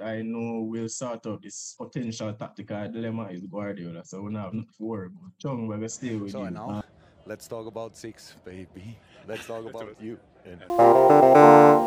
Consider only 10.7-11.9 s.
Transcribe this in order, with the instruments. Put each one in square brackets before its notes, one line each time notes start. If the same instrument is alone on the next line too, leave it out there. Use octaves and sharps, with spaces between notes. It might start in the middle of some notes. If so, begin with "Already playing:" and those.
Already playing: [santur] F4
[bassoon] A#2 [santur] G3 C4 G4 A#4
[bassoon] C3
D3
C3
D3
[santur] F3 A#3 F4 A#4